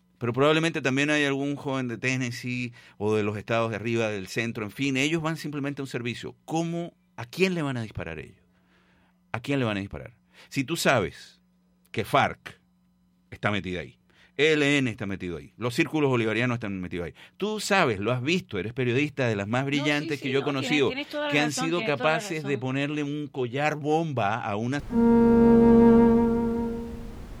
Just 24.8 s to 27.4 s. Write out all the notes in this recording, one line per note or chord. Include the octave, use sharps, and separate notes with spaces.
C#2 A#3